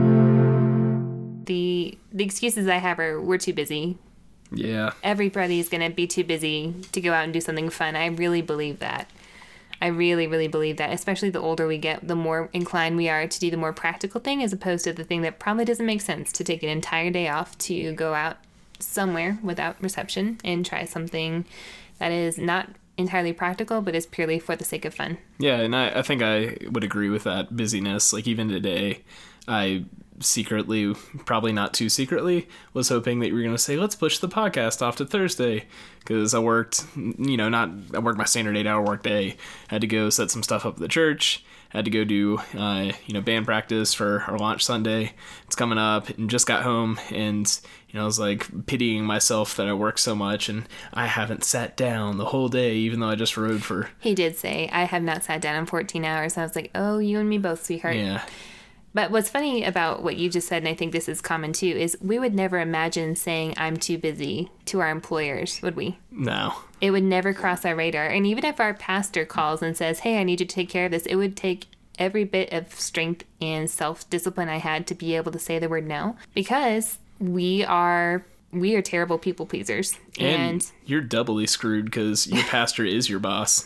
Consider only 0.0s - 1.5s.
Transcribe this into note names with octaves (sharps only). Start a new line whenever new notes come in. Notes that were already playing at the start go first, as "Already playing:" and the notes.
Already playing: C3 F3 A3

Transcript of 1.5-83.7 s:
The the excuses I have are we're too busy. Yeah. Everybody is gonna be too busy to go out and do something fun. I really believe that. I really, really believe that, especially the older we get, the more inclined we are to do the more practical thing as opposed to the thing that probably doesn't make sense to take an entire day off to go out somewhere without reception and try something that is not entirely practical, but is purely for the sake of fun. Yeah, and I, I think I would agree with that busyness. Like even today, I secretly, probably not too secretly, was hoping that you were going to say, let's push the podcast off to Thursday. Because I worked, you know, not, I worked my standard eight hour work day. I had to go set some stuff up at the church. I had to go do, uh, you know, band practice for our launch Sunday. It's coming up and just got home. And, you know, I was like pitying myself that I work so much and I haven't sat down the whole day, even though I just rode for. He did say, I have not sat down in 14 hours. I was like, oh, you and me both, sweetheart. Yeah. But what's funny about what you just said, and I think this is common too, is we would never imagine saying I'm too busy to our employers, would we? No. It would never cross our radar. And even if our pastor calls and says, Hey, I need you to take care of this, it would take every bit of strength and self discipline I had to be able to say the word no because we are we are terrible people pleasers. And, and you're doubly screwed because your pastor is your boss.